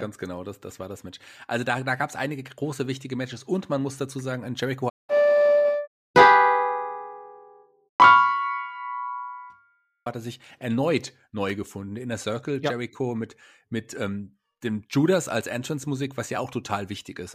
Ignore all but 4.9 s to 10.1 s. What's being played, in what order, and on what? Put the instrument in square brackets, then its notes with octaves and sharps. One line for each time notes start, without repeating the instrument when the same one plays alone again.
[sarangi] D5
[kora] G4 G#4 B4
[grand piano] B5 C#6 F6